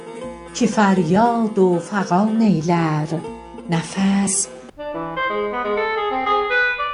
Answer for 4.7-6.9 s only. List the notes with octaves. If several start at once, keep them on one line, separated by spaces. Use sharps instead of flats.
D4
E3
C5
G#3
B3
G#3
A4
G#4
C4
G#4
B4
D5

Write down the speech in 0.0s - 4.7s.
که فریاد و فقان ایلر نفس